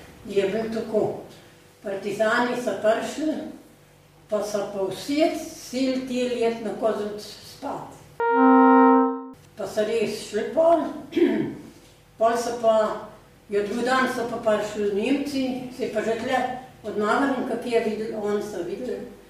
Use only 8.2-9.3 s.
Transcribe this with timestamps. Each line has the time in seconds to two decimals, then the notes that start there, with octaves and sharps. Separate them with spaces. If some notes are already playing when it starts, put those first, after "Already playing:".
Already playing: A#4
8.30 C4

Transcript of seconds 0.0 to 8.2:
je bil tako. Partizani so prišli, pa so pa vsi sil ti let na kozovc spat.